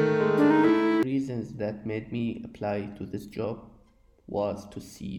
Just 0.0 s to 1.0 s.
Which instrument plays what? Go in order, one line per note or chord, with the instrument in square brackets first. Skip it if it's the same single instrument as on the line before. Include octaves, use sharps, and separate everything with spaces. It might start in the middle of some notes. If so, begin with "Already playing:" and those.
Already playing: [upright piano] D#3 A3
G#3
[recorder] D4
D#4
[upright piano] A3 [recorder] E4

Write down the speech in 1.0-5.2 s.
reasons that made me apply to this job was to see